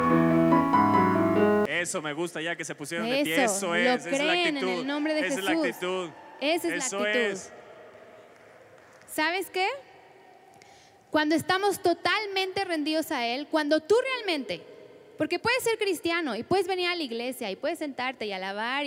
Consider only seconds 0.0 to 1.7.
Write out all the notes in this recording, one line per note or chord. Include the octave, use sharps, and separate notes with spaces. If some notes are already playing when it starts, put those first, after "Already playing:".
Already playing: E2 B3 C#6
E3
E4
C#4 B5
G#2 B5
F#3 B5
E4
G#3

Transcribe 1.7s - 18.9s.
Eso me gusta ya que se pusieron de pie. Eso, Eso lo es. Esa es la creen en actitud. el nombre de Esa es la Jesús. actitud. Esa es la Eso actitud. es. ¿Sabes qué? Cuando estamos totalmente rendidos a Él, cuando tú realmente, porque puedes ser cristiano y puedes venir a la iglesia y puedes sentarte y alabar